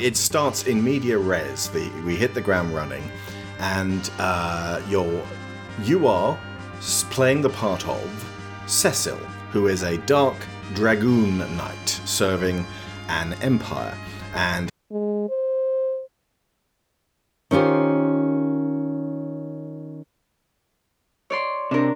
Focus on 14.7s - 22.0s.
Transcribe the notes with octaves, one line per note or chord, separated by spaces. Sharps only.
G#3
C5
D#3 C#4 F4 G4 C5
C#5 D5 C6
C3 D4 A#4